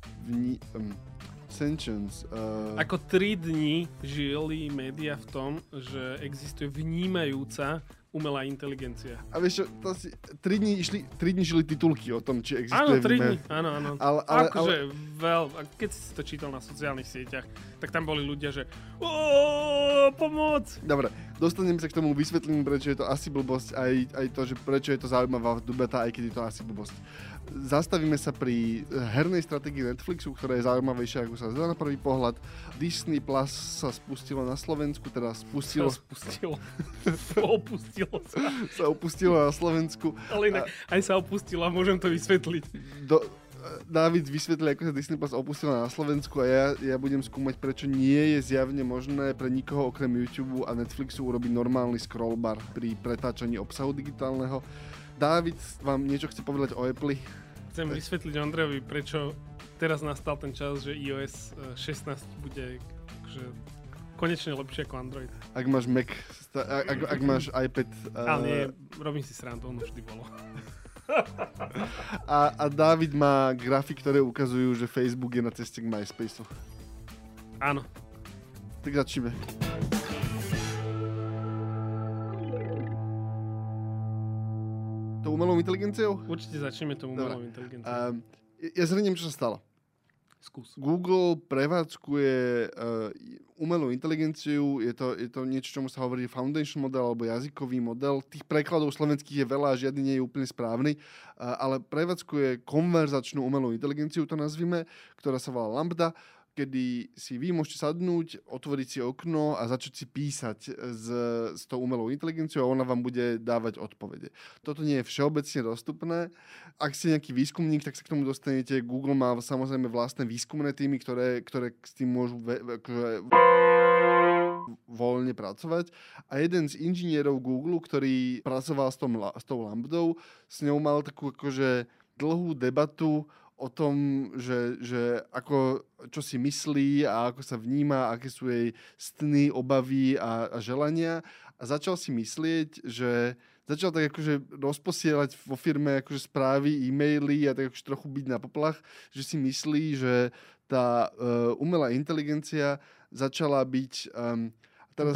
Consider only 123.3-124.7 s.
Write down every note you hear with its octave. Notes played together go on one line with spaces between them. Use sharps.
F3 B4 B5 C6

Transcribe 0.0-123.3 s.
vní... Um, sentience. Uh... Ako 3 dní žili média v tom, že existuje vnímajúca umelá inteligencia. A vieš čo, to si, 3 dní, išli, 3 dní žili titulky o tom, či Áno, existuje 3 dní, áno, áno. Ale, ale, akože ale... veľ, keď si to čítal na sociálnych sieťach, tak tam boli ľudia, že pomoc! Dobre, dostaneme sa k tomu, vysvetlím, prečo je to asi blbosť, aj, aj to, že prečo je to zaujímavá debata, aj keď je to asi blbosť. Zastavíme sa pri hernej stratégii Netflixu, ktorá je zaujímavejšia, ako sa zdá na prvý pohľad. Disney Plus sa spustilo na Slovensku, teda spustilo... Sa spustilo. opustilo sa. sa opustilo na Slovensku. Ale inak, a... aj sa opustilo, môžem to vysvetliť. Do, David vysvetlil, ako sa Disney Plus opustila na Slovensku a ja, ja budem skúmať, prečo nie je zjavne možné pre nikoho okrem YouTube a Netflixu urobiť normálny scrollbar pri pretáčaní obsahu digitálneho. David vám niečo chce povedať o Apple? Chcem vysvetliť Ondrejovi, prečo teraz nastal ten čas, že iOS 16 bude že konečne lepšie ako Android. Ak máš Mac, ak, ak máš iPad... Ale nie, robím si srandu, ono vždy bolo. a, a David má grafy, ktoré ukazujú, že Facebook je na ceste k MySpaceu. Áno. Tak začneme. To umelou inteligenciou? Určite začneme tou umelou Dobre. inteligenciou. Um, ja zhrniem, čo sa stalo. Skús. Google prevádzkuje uh, umelú inteligenciu, je to, je to niečo, čomu sa hovorí foundation model alebo jazykový model. Tých prekladov slovenských je veľa a žiadny nie je úplne správny, uh, ale prevádzkuje konverzačnú umelú inteligenciu, to nazvime, ktorá sa volá Lambda kedy si vy môžete sadnúť, otvoriť si okno a začať si písať s, s tou umelou inteligenciou a ona vám bude dávať odpovede. Toto nie je všeobecne dostupné. Ak ste nejaký výskumník, tak sa k tomu dostanete. Google má samozrejme vlastné výskumné týmy, ktoré, ktoré s tým môžu ve, akože